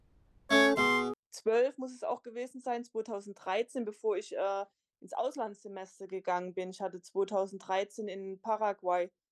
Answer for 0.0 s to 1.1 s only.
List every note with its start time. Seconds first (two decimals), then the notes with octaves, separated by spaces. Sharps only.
0.51 A3 C#4 C#5
0.77 B2 G#4 C6